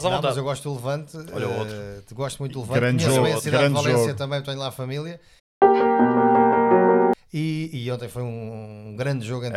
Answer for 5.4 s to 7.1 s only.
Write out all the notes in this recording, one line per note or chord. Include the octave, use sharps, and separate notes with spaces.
A#3 G4
A#3
B2
A#3
A#3
A#3
F#3
A#3